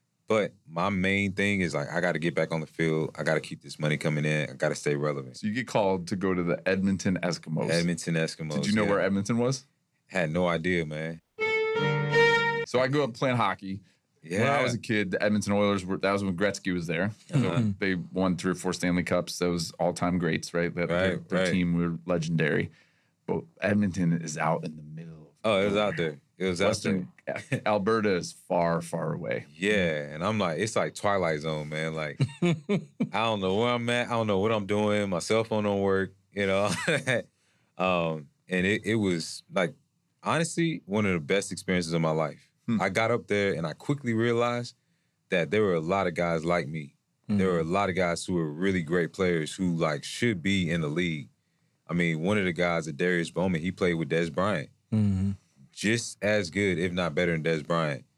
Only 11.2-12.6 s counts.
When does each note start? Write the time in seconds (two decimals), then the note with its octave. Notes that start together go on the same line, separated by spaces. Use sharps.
11.40 A4
11.76 D3 G3 A#4
12.12 A#4